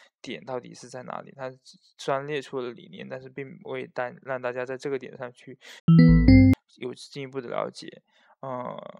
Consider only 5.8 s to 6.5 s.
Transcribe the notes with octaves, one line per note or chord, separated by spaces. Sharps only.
E3
B3
A1
G2 C4